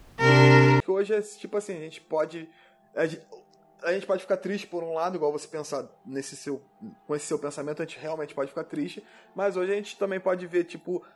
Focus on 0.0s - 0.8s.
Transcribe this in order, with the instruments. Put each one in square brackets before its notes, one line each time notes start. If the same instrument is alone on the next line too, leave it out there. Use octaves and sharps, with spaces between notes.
[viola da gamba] C3 D4 [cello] A#4